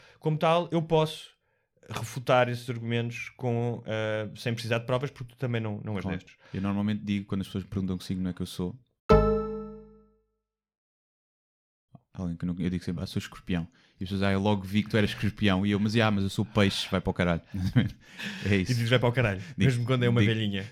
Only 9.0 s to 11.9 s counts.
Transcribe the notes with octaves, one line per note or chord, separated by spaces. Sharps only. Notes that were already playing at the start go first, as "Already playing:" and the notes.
G#1 G#3 A4 E6